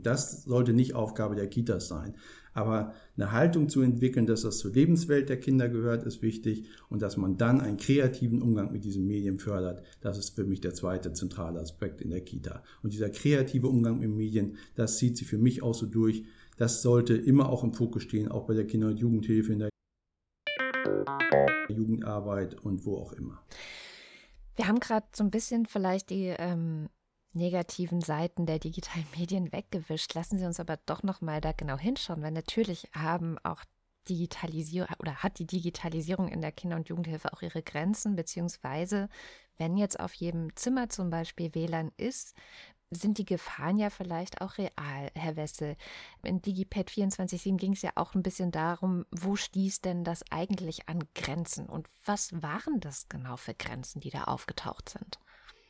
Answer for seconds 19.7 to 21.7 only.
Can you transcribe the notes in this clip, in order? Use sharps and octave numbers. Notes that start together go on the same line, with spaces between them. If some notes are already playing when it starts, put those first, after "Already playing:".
D5
C4
C4
G1
C#3
E4
C#2
D#4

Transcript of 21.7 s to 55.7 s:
Jugendarbeit und wo auch immer. Wir haben gerade so ein bisschen vielleicht die ähm, negativen Seiten der digitalen Medien weggewischt. Lassen Sie uns aber doch noch mal da genau hinschauen, weil natürlich haben auch Digitalisierung oder hat die Digitalisierung in der Kinder- und Jugendhilfe auch ihre Grenzen, beziehungsweise wenn jetzt auf jedem Zimmer zum Beispiel WLAN ist, sind die Gefahren ja vielleicht auch real, Herr Wessel. In DigiPad 24.7 ging es ja auch ein bisschen darum, wo stieß denn das eigentlich an Grenzen und was waren das genau für Grenzen, die da aufgetaucht sind?